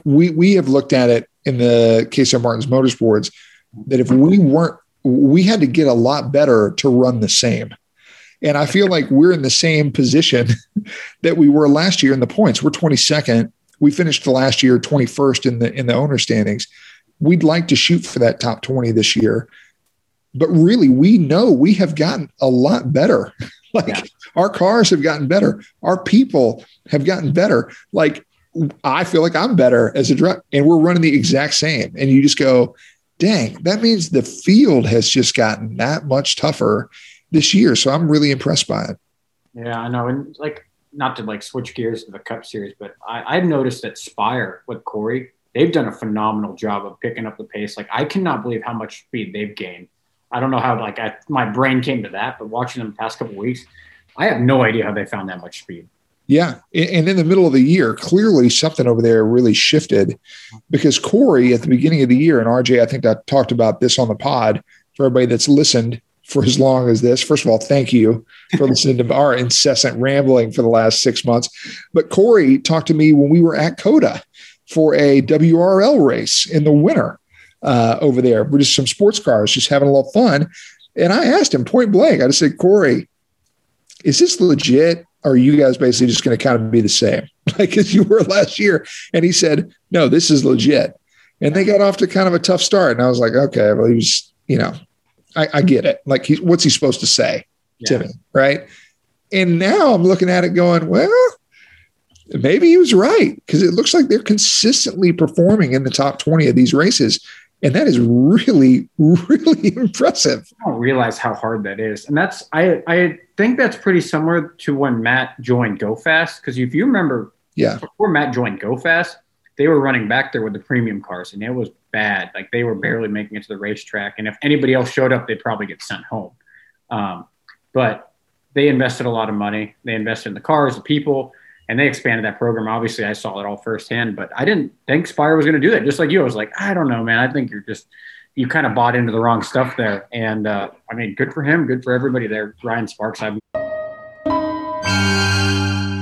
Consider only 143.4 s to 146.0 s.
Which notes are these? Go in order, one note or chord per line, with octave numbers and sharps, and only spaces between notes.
D#5
D#4 B5
G2 G3 G#5 B5 F6 G6 C#7 E7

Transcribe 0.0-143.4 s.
we we have looked at it in the case of Martin's Motorsports that if we weren't, we had to get a lot better to run the same. And I feel like we're in the same position that we were last year in the points. We're 22nd. We finished the last year 21st in the in the owner standings. We'd like to shoot for that top 20 this year. But really, we know we have gotten a lot better. like Yeah. our cars have gotten better. Our people have gotten better. Like I feel like I'm better as a driver, and we're running the exact same. And you just go, dang, that means the field has just gotten that much tougher this year. So I'm really impressed by it. Yeah, I know. And like, not to like switch gears to the Cup Series, but I, I've noticed that Spire with Corey, they've done a phenomenal job of picking up the pace. Like, I cannot believe how much speed they've gained. I don't know how like I, my brain came to that, but watching them the past couple weeks, I have no idea how they found that much speed. Yeah. And in the middle of the year, clearly something over there really shifted because Corey at the beginning of the year, and RJ, I think I talked about this on the pod for everybody that's listened for as long as this. First of all, thank you for listening to our incessant rambling for the last six months. But Corey talked to me when we were at COTA for a WRL race in the winter uh, over there. We're just some sports cars, just having a little fun. And I asked him point blank, I just said, Corey, is this legit? Or are you guys basically just going to kind of be the same like as you were last year? And he said, no, this is legit. And they got off to kind of a tough start. And I was like, okay, well, he was, you know, I, I get it. Like, he, what's he supposed to say to me? Right. And now I'm looking at it going, well, maybe he was right because it looks like they're consistently performing in the top 20 of these races. And that is really, really impressive. I don't realize how hard that is. And that's I I think that's pretty similar to when Matt joined GoFast. Because if you remember Yeah. before Matt joined GoFast, they were running back there with the premium cars and it was bad. Like they were barely making it to the racetrack. And if anybody else showed up, they'd probably get sent home. Um, but they invested a lot of money. They invested in the cars, the people, and they expanded that program. Obviously, I saw it all firsthand, but I didn't think Spire was going to do that. Just like you, I was like, I don't know, man. I think you're just you kind of bought into the wrong stuff there. And uh, I mean, good for him, good for everybody there. Ryan Sparks, I'm